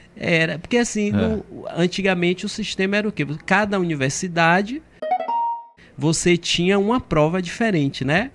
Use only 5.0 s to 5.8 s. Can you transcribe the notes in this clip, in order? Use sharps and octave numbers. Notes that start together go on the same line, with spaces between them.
D#5
F#5
E5
A#5